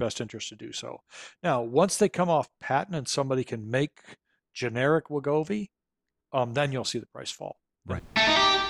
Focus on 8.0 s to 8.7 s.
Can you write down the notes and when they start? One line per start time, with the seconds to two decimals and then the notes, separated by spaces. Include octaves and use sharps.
8.17 A3
8.27 D#4
8.37 G4